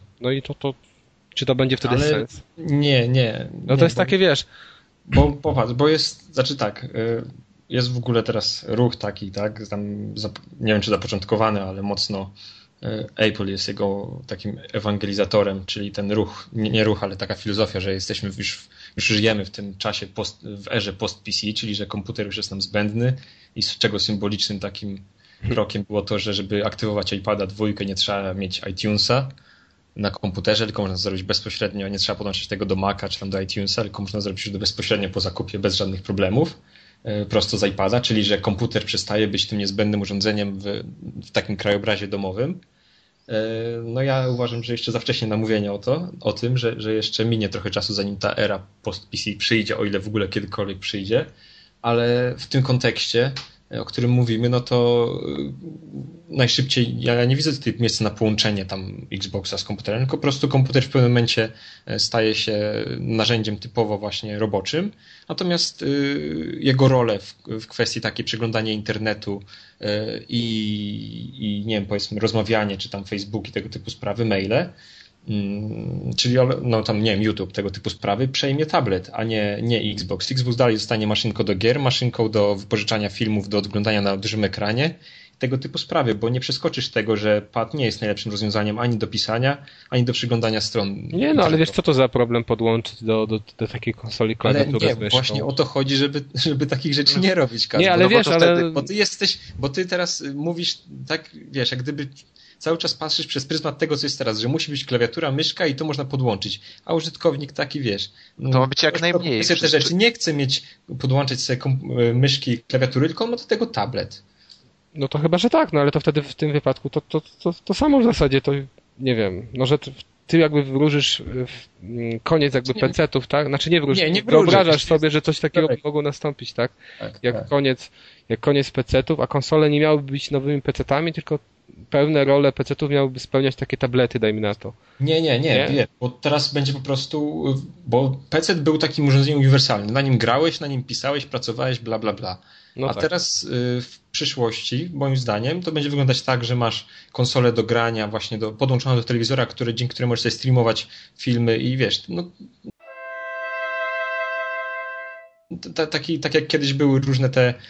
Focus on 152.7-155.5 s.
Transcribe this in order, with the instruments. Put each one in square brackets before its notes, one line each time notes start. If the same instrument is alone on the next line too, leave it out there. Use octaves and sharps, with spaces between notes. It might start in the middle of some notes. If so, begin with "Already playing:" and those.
[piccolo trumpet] C5 [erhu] E5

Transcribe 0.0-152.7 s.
No i to, to czy to będzie wtedy Ale sens? Nie, nie. No nie, to jest bo, takie, wiesz... Bo popatrz, bo jest, znaczy tak, y, jest w ogóle teraz ruch taki, tak, tam, nie wiem czy zapoczątkowany, ale mocno e, Apple jest jego takim ewangelizatorem, czyli ten ruch, nie ruch, ale taka filozofia, że jesteśmy już, już żyjemy w tym czasie, post, w erze post-PC, czyli że komputer już jest nam zbędny i z czego symbolicznym takim krokiem było to, że żeby aktywować iPada dwójkę nie trzeba mieć iTunesa, na komputerze, tylko można zrobić bezpośrednio, nie trzeba podłączyć tego do Maca czy tam do iTunesa, tylko można zrobić już bezpośrednio po zakupie bez żadnych problemów, e, prosto z iPada, czyli że komputer przestaje być tym niezbędnym urządzeniem w, w takim krajobrazie domowym. E, no ja uważam, że jeszcze za wcześnie na mówienie o, to, o tym, że, że jeszcze minie trochę czasu, zanim ta era post-PC przyjdzie, o ile w ogóle kiedykolwiek przyjdzie, ale w tym kontekście o którym mówimy, no to y, najszybciej, ja nie widzę tutaj miejsca na połączenie tam Xboxa z komputerem, tylko po prostu komputer w pewnym momencie e, staje się narzędziem typowo właśnie roboczym, natomiast y, jego rolę w, kwestii takiej przeglądania internetu e, i, i nie wiem, powiedzmy rozmawianie, czy tam Facebook i tego typu sprawy, maile, czyli no tam nie wiem, YouTube, tego typu sprawy, przejmie tablet, a nie, nie Xbox. Xbox dalej zostanie maszynką do gier, maszynką do wypożyczania filmów, do odglądania na dużym ekranie, tego typu sprawy, bo nie przeskoczysz tego, że pad nie jest najlepszym rozwiązaniem ani do pisania, ani do przyglądania stron. Nie, no ale wiesz, co to za problem podłączyć do, do, do takiej konsoli klawiaturę Ale nie, właśnie o to chodzi, żeby, żeby takich rzeczy nie robić. Nie, ale no, wiesz, bo ale... Wtedy, bo ty jesteś, bo ty teraz mówisz tak, wiesz, jak gdyby cały czas patrzysz przez pryzmat tego, co jest teraz, że musi być klawiatura, myszka i to można podłączyć. A użytkownik taki, wiesz... To ma być jak najmniej. Te rzeczy nie chce mieć, podłączyć sobie e, myszki, klawiatury, tylko on ma do tego tablet. No to chyba, że tak, no ale to wtedy w tym wypadku to, to, to, to samo w zasadzie, to nie wiem, no że ty jakby wróżysz mm, koniec jakby PC-ów, tak? Znaczy nie wróżysz, nie, nie wyobrażasz sobie, że coś takiego tak. mogło nastąpić, tak? tak jak tak. koniec, jak koniec PC-ów, a konsole nie miałyby być nowymi PC-tami, tylko pewne role PC-ów miałyby spełniać takie tablety, dajmy na to. Nie, nie, nie, nie, bo teraz będzie po prostu, bo PC był takim urządzeniem uniwersalnym. Na nim grałeś, na nim pisałeś, pracowałeś, bla, bla, bla. No A tak. teraz y, w przyszłości, moim zdaniem, to będzie wyglądać tak, że masz konsolę do grania, właśnie do, podłączoną do telewizora, który, dzięki któremu możesz sobie streamować filmy i wiesz, no,